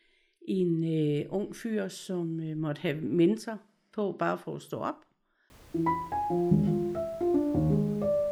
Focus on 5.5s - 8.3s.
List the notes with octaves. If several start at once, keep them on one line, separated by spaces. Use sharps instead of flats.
E3
B5
G#5
F3
E1
F4
E5
F4
D4
D#2
G#3
D5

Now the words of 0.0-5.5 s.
En øh, ung fyr, som øh, måtte have mentor på, bare for at stå op.